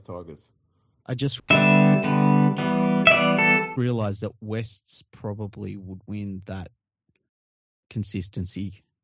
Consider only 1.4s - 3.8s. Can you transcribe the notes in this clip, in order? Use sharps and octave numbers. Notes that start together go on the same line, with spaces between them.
D3 G3 B3 E5
D3 G3 B3
E3 G3 B3
E5
E3 G3 B3 D5
A4